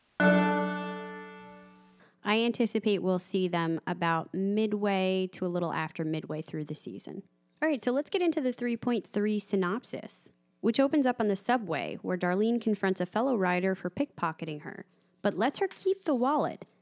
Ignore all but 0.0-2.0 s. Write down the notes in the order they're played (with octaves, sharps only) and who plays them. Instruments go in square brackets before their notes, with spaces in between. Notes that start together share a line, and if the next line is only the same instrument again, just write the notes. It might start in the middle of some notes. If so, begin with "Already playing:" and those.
[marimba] F#3 [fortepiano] D4 A4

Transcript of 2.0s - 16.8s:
I anticipate we'll see them about midway to a little after midway through the season. All right, so let's get into the 3.3 synopsis, which opens up on the subway where Darlene confronts a fellow rider for pickpocketing her, but lets her keep the wallet